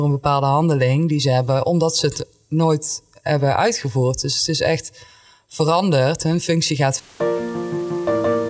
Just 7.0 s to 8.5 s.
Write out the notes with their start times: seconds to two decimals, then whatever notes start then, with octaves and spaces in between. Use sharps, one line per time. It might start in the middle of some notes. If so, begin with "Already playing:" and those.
7.20 F3 A#4 D5
7.38 A#3
7.55 F3
7.72 F3
7.90 F3
8.07 A2 A#4 D5
8.24 A#3 A#4 D5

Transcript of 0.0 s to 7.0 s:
een bepaalde handeling die ze hebben, omdat ze het nooit hebben uitgevoerd. Dus het is echt veranderd. Hun functie gaat